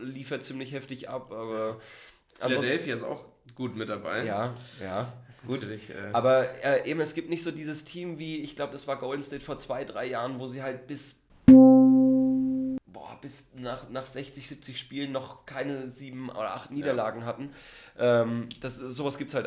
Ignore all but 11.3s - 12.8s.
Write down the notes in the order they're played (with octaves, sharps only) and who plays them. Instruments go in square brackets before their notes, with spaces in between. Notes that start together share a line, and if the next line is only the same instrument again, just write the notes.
[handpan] C4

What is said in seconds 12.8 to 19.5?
boah, bis nach, nach 60, 70 Spielen noch keine sieben oder acht Niederlagen ja. hatten. Ähm, das, sowas gibt es halt